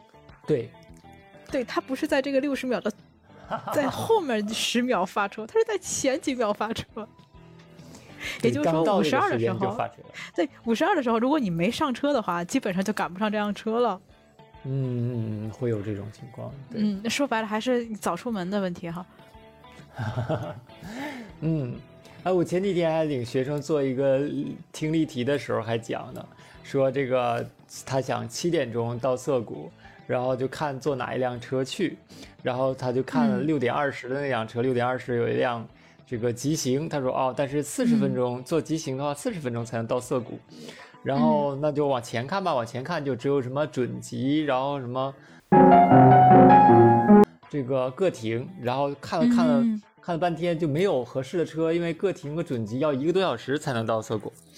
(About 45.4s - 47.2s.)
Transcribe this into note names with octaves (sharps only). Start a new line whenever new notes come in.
F#3 C4 G#5
F5
C3 F#5
F#5
F#3 C4 F#5
G#5
A#2
G#3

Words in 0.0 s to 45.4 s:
对，对，它不是在这个六十秒的在后面十秒发车，他是在前几秒发车。也就是说，五十二的时候。对五十二的时候，如果你没上车的话，基本上就赶不上这辆车了。嗯嗯，会有这种情况。对，嗯，说白了还是早出门的问题哈。嗯，哎，我前几天还领学生做一个听力题的时候还讲呢，说这个他想七点钟到涩谷，然后就看坐哪一辆车去，然后他就看了嗯。六点二十的那辆车，六点二十有一辆这个急行，他说哦，但是四十分钟、坐急行的话，四十分钟才能到涩谷，然后那就往前看吧，往前看就只有什么准急，然后什么